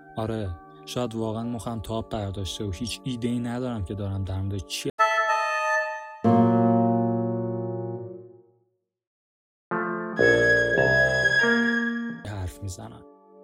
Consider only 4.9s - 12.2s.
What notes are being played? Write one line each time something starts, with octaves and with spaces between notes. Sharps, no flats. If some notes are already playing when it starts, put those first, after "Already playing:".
A4 E5 A5
D#5 A5
A#2 F#3 A#3
F3 A3
A#1 A4 G#6
C2 A5 A#5 G#6
A#3 A#4 A#5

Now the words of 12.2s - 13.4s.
حرف می‌زنم.